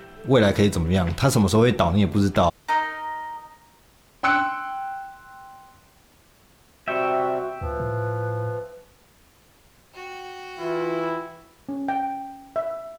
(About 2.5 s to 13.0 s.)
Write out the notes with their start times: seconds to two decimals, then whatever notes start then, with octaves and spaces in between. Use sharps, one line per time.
2.68 D#4 A#4 D#5
4.23 G5 C6 E6 F#6 C#7 D7
6.88 C3 G3 C4 F#4 E5 G5 C#6
7.61 D2 F3 B4
7.80 A2
9.95 F#4 G5
10.59 E3 E4 F4
11.69 C#4
11.88 G5
12.56 E5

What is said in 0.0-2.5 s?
未来可以怎么样？它什么时候会倒，你也不知道。